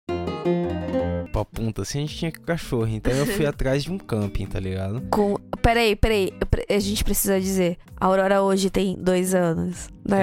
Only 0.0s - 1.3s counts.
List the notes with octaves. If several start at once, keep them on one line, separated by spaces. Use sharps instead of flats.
F2 F4
D#3 G#4
F3 F4
F2
D#4
F3
D#4
C4
F2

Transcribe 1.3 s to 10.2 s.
pra Punta, assim, a gente tinha que cachorro. Então eu fui atrás de um camping, tá ligado? Com... Peraí, peraí. A gente precisa dizer. A Aurora hoje tem dois anos. Na